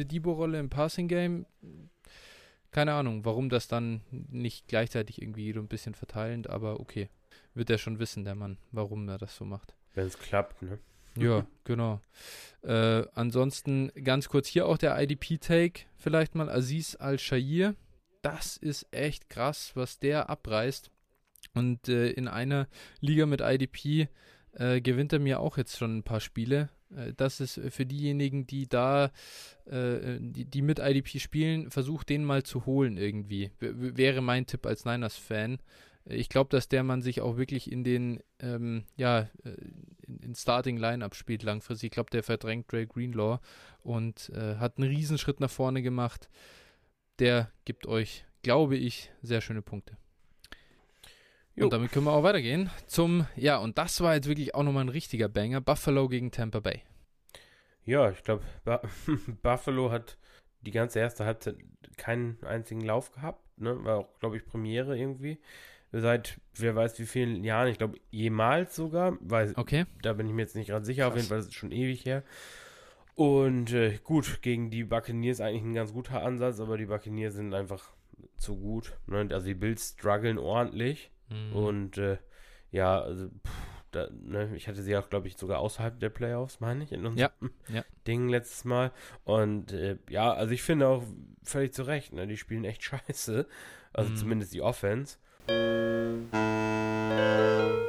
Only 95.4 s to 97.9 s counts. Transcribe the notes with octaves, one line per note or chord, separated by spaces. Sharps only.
A#2 C#5
A2
C#5
C5
A4
A#4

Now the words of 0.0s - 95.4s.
Debo-Rolle im Passing-Game. Keine Ahnung, warum das dann nicht gleichzeitig irgendwie so ein bisschen verteilend, aber okay. Wird er schon wissen, der Mann, warum er das so macht. wenn es klappt, ne? Ja, genau. Äh, ansonsten ganz kurz hier auch der IDP-Take, vielleicht mal Aziz Al-Shair. Das ist echt krass, was der abreißt. Und äh, in einer Liga mit IDP äh, gewinnt er mir auch jetzt schon ein paar Spiele. Äh, das ist für diejenigen, die da, äh, die, die mit IDP spielen, versucht den mal zu holen irgendwie. W- wäre mein Tipp als Niners-Fan. Ich glaube, dass der man sich auch wirklich in den, ähm, ja, äh, in, in Starting Lineup spielt langfristig. Ich glaube, der verdrängt Dre Greenlaw und äh, hat einen Riesenschritt nach vorne gemacht. Der gibt euch, glaube ich, sehr schöne Punkte. Jo. Und damit können wir auch weitergehen zum, ja, und das war jetzt wirklich auch nochmal ein richtiger Banger. Buffalo gegen Tampa Bay. Ja, ich glaube, Buffalo hat die ganze erste Halbzeit keinen einzigen Lauf gehabt. Ne? War auch, glaube ich, Premiere irgendwie. Seit wer weiß wie vielen Jahren, ich glaube jemals sogar, weil Okay. da bin ich mir jetzt nicht gerade sicher, auf Krass. jeden Fall, das ist schon ewig her. Und äh, gut, gegen die Buccaneers eigentlich ein ganz guter Ansatz, aber die Buccaneers sind einfach zu gut. Ne? Also die Bills strugglen ordentlich. Mhm. Und äh, ja, also, pff, da, ne, ich hatte sie auch, glaube ich, sogar außerhalb der Playoffs, meine ich, in unserem Ja, ja. Ding letztes Mal. Und äh, ja, also ich finde auch völlig zu Recht, ne, die spielen echt scheiße. Also Mhm. zumindest die Offense.